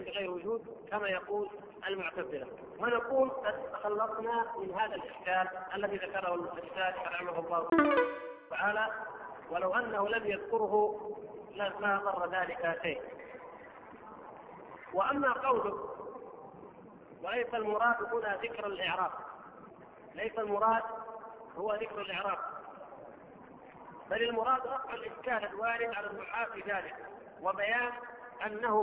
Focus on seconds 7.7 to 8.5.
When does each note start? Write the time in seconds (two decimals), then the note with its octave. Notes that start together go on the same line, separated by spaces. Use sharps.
7.72 E4
7.78 D4
7.85 D5
7.91 C#5
7.97 B4